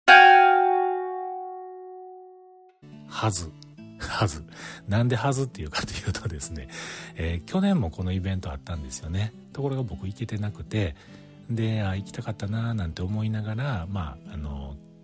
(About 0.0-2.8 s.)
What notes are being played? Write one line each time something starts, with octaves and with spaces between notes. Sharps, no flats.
F#4 F5 G5 G#5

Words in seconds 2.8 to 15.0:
はず。はず。なんではずっていうかというとですね、えー、去年もこのイベントあったんですよね。ところが僕行けてなくて、で、あ、行きたかったなーなんて思いながら、まあ、あの、